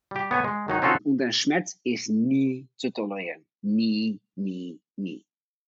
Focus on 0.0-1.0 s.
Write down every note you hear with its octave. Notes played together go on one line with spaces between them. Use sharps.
G3 G4
B3 C#5 G#5
G#3
D#3 F#3 D#4
C4 C#4 D#4 F4 F#4 A4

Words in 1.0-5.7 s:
Und der Schmerz ist nie zu tolerieren. Nie, nie, nie.